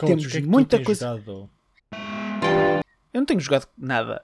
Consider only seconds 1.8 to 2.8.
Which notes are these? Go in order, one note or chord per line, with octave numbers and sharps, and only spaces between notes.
G#3 E5
G2 E3 F4 G5